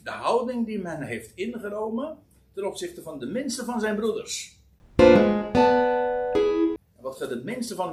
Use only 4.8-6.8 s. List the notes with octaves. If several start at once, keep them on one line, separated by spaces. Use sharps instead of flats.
E2 A#3 D4 F4 B4 C5
G#3
B3 D5 A5
E4 G#4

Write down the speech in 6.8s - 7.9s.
En wat je de minste van